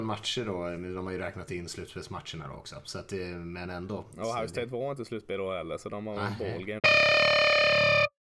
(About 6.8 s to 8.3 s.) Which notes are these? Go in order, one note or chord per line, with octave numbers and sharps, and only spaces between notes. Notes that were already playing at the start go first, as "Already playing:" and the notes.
D5 D#5